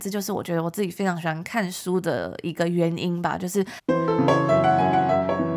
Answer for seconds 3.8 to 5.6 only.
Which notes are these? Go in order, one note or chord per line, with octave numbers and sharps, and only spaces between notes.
E3 C5
A4
C#3
C#5
F#2 E5
F#5
F#2 G#5
F#5
F#2 E5
C#5
E3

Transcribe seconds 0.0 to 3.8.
这就是我觉得我自己非常喜欢看书的一个原因吧，就是